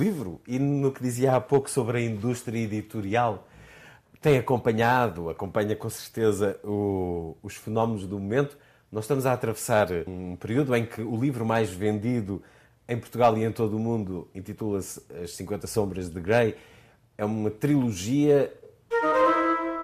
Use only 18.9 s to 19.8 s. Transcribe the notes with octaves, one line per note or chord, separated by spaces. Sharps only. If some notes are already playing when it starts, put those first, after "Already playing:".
A#4
D#4
C5
E4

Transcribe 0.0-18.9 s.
livro e no que dizia há pouco sobre a indústria editorial, tem acompanhado, acompanha com certeza o, os fenómenos do momento. Nós estamos a atravessar um período em que o livro mais vendido em Portugal e em todo o mundo intitula-se As 50 Sombras de Grey. É uma trilogia